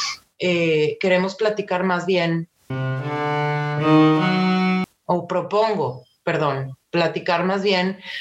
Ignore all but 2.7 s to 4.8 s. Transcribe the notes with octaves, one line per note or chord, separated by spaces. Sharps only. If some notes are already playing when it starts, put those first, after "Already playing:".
Already playing: C3
D3
D#3
F#3